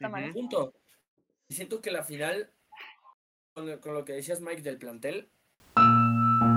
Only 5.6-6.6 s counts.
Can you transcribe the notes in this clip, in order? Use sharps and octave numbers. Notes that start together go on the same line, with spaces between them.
A#2 E6
A#2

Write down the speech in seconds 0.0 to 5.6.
tamales. punto. Y siento que la final, con lo que decías Mike del plantel,